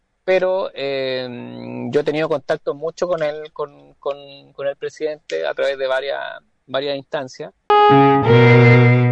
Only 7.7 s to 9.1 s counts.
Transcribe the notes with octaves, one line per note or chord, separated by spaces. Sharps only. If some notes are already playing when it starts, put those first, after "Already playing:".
Already playing: G#4
C#3
B2 A#4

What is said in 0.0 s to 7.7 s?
pero eh, yo he tenido contacto mucho con él, con, con, el presidente a través de varias, varias instancias.